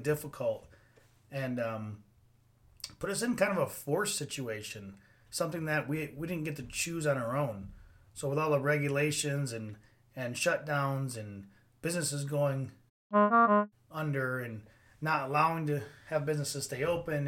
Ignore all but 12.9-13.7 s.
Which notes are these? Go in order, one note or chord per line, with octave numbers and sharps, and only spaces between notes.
G#3
A#3
G#3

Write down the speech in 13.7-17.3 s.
under and not allowing to have businesses stay open